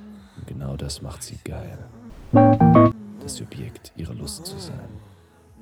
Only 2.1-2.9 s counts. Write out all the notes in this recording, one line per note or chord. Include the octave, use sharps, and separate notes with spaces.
A2 B3 D4 C#5 G5
D2 A2 E3 A#3 G5
A2 B3 E4 D#5 C#6